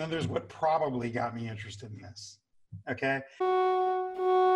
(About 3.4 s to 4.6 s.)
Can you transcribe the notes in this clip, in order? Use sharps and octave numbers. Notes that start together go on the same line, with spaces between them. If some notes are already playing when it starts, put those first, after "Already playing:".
Already playing: F#4
F#4